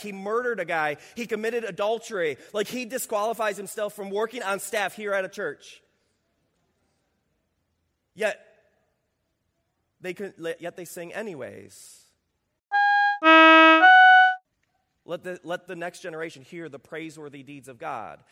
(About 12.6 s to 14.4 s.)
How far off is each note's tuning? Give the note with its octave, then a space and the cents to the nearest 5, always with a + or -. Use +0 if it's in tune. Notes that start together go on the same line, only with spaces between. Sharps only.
G#5 -35
E4 -45
F#5 +10